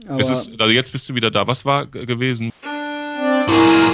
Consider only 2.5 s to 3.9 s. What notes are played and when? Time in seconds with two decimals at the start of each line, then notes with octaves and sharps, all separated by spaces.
2.63 D4
3.16 C4 D5
3.49 A#2 F#3 E4 G#4 A#4 D#5